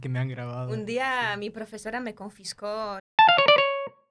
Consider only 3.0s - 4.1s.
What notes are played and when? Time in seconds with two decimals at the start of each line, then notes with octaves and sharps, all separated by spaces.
3.19 A5
3.29 F5
3.38 C#5
3.48 D5
3.58 C#5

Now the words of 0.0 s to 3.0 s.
que me han grabado. Un día mi profesora me confiscó